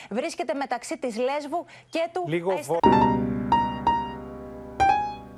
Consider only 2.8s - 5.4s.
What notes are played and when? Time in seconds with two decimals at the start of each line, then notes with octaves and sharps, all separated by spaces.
2.83 C#2 B2 G3 A#5
2.92 A5
3.01 A#5
3.52 A#5
3.87 A#5
4.80 G5
4.89 G#5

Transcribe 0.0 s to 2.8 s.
βρίσκεται μεταξύ της Λέσβου και του Λίγο Αϊστράτη.